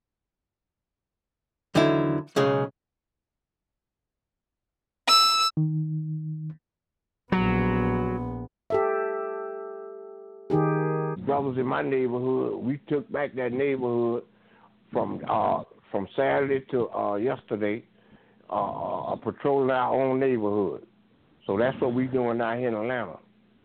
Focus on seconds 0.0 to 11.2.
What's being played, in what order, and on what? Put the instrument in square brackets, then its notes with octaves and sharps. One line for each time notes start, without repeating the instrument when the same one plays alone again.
[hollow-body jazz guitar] E2 D3 D#3 F#3 E4
B1 C#3 G#3 G#4
[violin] E6
[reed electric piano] D#3
[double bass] A#1 B3 [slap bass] F#3
[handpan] G4 A4 E5
D#3 D#4 G4 G#4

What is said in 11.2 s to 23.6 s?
brothers in my neighborhood, we took back that neighborhood from uh, from Saturday to uh, yesterday, uh, patrolling our own neighborhood. So that's what we're doing out here in Atlanta.